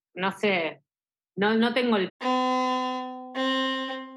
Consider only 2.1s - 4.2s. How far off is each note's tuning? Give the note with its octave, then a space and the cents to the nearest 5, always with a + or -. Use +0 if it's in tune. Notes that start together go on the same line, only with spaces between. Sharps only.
C4 -45
C4 +10